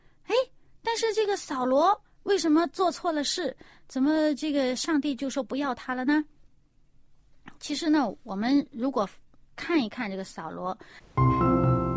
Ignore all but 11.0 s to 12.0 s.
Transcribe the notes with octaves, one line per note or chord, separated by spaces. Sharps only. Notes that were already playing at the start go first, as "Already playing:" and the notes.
C2 C6
C3 F3 E6
C2 E6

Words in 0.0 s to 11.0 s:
哎，但是这个扫罗为什么做错了事？怎么这个上帝就说不要他了呢？其实呢，我们如果看一看这个扫罗，